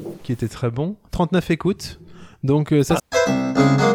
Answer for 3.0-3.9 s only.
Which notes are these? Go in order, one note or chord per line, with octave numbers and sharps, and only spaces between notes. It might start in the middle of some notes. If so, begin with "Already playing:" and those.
B4 C5 E5 G#5
C2 E5
C2 C#3 G#3
F#3 G#3 A#3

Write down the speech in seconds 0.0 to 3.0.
qui était très bon. 39 écoutes. Donc, euh, ça Ah.